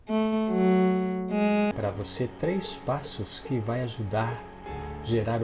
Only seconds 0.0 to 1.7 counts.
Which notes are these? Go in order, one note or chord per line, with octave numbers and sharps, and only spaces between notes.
A3
F#3
G#3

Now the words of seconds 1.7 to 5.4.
para você três passos que vai ajudar gerar